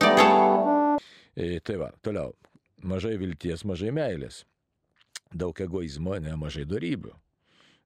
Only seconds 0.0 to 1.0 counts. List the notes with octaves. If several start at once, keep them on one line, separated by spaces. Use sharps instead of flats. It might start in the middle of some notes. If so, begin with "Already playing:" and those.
G3 A3 B3 D#4 D5
G#4 A4 C#5
D4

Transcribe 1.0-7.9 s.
E, tai va, toliau. Mažai vilties, mažai meilės. Daug egoizmo, ne mažai darybių